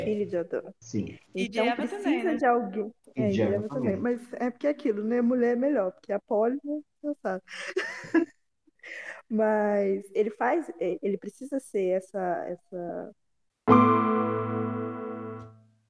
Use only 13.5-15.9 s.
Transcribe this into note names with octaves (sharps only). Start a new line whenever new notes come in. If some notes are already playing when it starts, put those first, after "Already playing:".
A2 B3 C6 D6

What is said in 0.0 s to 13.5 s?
Filho de Adão. Sim. E então de Eva precisa também, né? de alguém. E É, de Eva Eva também. também. Mas é porque é aquilo, né? Mulher é melhor, porque a Polly, né? Você sabe. Mas ele faz, é, ele precisa ser essa, essa